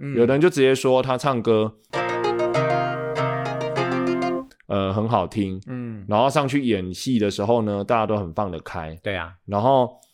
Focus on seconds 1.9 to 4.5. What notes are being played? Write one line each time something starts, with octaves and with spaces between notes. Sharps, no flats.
A#2 F3 A#3 D4
D#4
G#4
D#4
C3 D#3 A#3 D#4
F4
C3 D#3 A#3
G#4
A#4
C3 F3 C4 G#4
G4
F4
F4